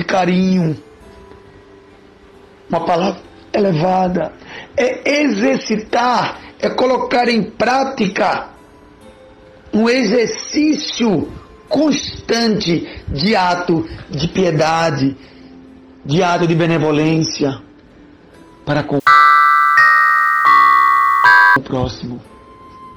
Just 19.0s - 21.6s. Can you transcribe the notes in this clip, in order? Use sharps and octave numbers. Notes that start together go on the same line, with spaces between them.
D6 E6 F#6 G6 B6
D#6 A#6
C#6 D6 B6
B5 G6 G#6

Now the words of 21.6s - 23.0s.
o próximo.